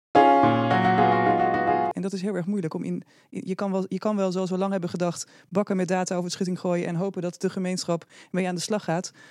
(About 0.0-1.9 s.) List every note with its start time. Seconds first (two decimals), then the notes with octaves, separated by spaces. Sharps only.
0.15 C#4 F4 G#4
0.43 A#2
0.71 F#3 F#4
0.85 F#4
0.98 B3 F4 G#4
1.12 F#4
1.26 G#3 F4
1.39 F#4
1.54 B3 F#4
1.67 F4 G#4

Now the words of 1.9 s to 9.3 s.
En dat is heel erg moeilijk. Om in, je, kan wel, je kan wel, zoals we lang hebben gedacht, bakken met data over het schutting gooien en hopen dat de gemeenschap mee aan de slag gaat.